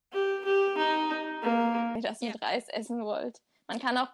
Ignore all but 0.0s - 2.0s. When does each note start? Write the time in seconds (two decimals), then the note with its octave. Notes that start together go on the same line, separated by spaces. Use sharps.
0.13 G4
0.45 G4
0.78 D#4
1.43 A#3